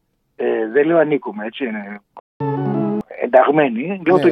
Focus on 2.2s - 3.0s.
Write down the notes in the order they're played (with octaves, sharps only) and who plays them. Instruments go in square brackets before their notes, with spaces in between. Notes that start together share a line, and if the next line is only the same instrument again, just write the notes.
[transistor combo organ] C#3 A4
F#4
G#3
E4